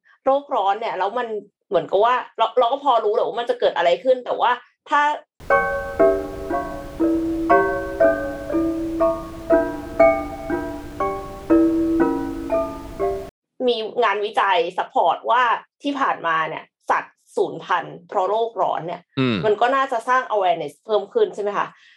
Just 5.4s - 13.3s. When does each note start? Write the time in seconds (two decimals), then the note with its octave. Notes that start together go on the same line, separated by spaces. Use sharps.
5.50 A#4 C#5 G5 C#6
5.99 D4 G4 A#4 E5
6.50 D4 F4 C#5 F5 C#6
7.00 E4 A#4 D5
7.50 G4 C#5 F5 A#5 C#6
8.00 D4 A4 C#5 E5
8.50 E4 A4 D5
9.00 A4 E5 A#5 C#6
9.50 D4 F4 A#4 E5
9.99 D4 A4 E5 G5
10.50 D4 F4 A#4
11.00 G4 D5 G5 C#6
11.50 E4 A#4 D5
12.00 C#4 F4 A#4
12.50 A4 E5 A5
13.00 G4 D5 F5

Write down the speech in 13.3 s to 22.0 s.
มีงานวิจัยสปอร์ตว่า ที่ผ่านมาเนี่ย สัตว์สูญพันธุ์เพราะโรคร้อนเนี่ยอืมมันก็น่าจะสร้าง awareness เพิ่มขึ้นใช่ไหมคะ